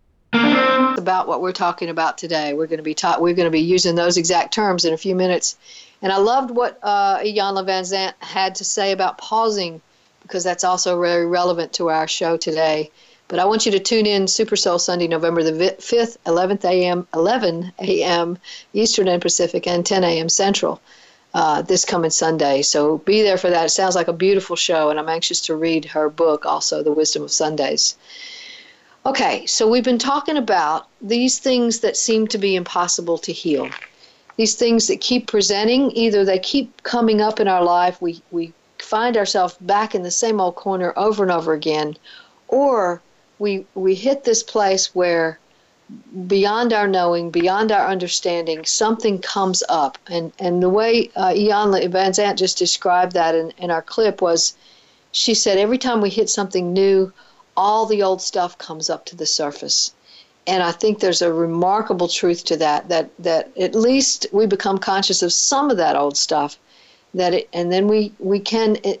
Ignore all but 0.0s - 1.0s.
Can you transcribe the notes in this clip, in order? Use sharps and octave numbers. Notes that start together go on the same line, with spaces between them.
A#3
D4
C4